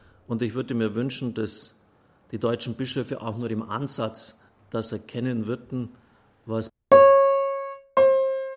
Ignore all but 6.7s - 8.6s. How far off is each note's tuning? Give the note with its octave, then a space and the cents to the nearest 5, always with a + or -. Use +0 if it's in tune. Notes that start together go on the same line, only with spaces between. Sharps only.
C#5 -20
C5 +30